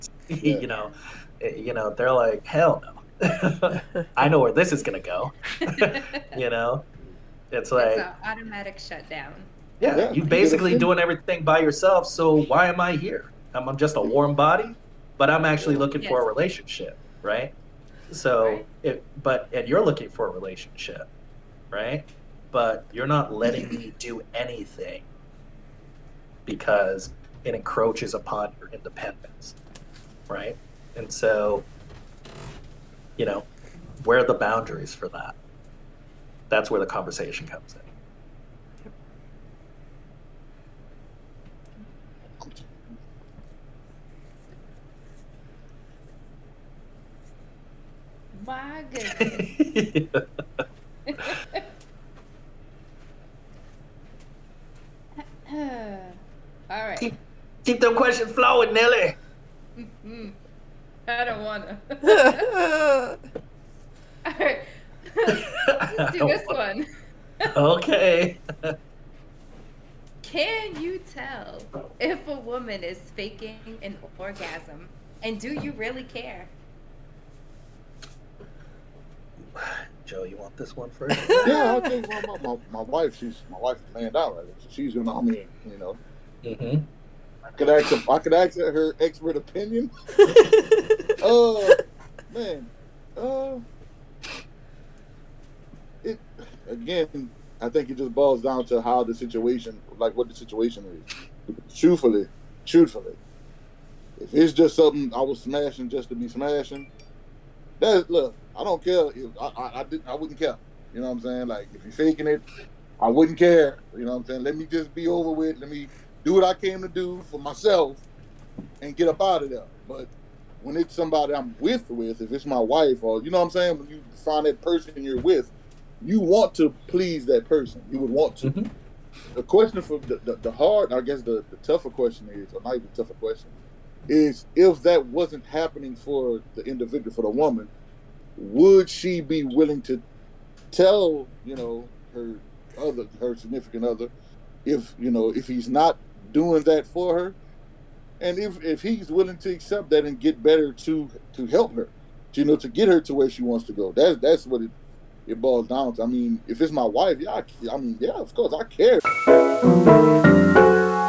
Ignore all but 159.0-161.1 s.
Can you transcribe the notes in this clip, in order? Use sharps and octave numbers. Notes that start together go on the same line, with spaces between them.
E6 C#7
C#4 F4 G#4 B4 D#5 E5
F3 F#3 B3
D#3 A3 E5 B5 E6
F2 G3 D4 F6 A#6
F#3 F#4 A4 C5 G#5 F#6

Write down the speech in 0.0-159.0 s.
Yeah. you know, It- you know they're like hell no. I know where this is gonna go. you know, it's like it's an automatic shutdown. yeah, Yeah, you you basically doing everything by yourself. So why am I here? I'm, I'm just a mm-hmm. warm body, but I'm actually looking for a relationship, right? So Right. it but and you're looking for a relationship, right? But you're not letting me do anything because it encroaches upon your independence, right? And so, you know, where are the boundaries for that? That's where the conversation comes in. My goodness. All right. keep, keep them questions flowing, Nelly. Mm, I don't wanna. All right. Let's do this one. okay. Can you tell if a woman is faking an orgasm? And do you really care? Joe, you want this one first? Yeah, I think my, my, my, my wife, she's my wife is manned out right now, so she's gonna. I mean, you know, mm-hmm. I could ask. her- I could ask her her expert opinion. Uh, man, uh, it again. I think it just boils down to how the situation, like what the situation is. Truthfully, truthfully, if it's just something I was smashing just to be smashing, that look, I don't care if I I, I didn't I wouldn't care. You know what I'm saying? Like if you're faking it, I wouldn't care. You know what I'm saying? Let me just be over with. Let me do what I came to do for myself and get up out of there. But when it's somebody I'm with with, if it's my wife or you know what I'm saying, when you find that person you're with, you want to please that person. You would want to. Mhm. The question for the, the, the hard, I guess the, the tougher question is, or not even tougher question, is if that wasn't happening for the individual, for the woman, would she be willing to tell, you know, her other, her significant other, if you know, if he's not doing that for her, and if if he's willing to accept that and get better to to help her, you know, to get her to where she wants to go. That's that's what it it boils down to. I mean, if it's my wife, yeah, I, I mean, yeah, of course, I care